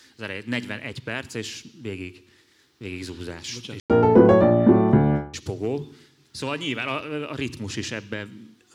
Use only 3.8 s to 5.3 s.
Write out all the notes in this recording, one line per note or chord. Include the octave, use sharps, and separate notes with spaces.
A#1 A#4
A4
A2 F#3 A3 B4
C#5
A#1 D5
A2 F#3 A3
D2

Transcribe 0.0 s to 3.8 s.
az 41 perc, és végig, végig zúzás Bocsánat.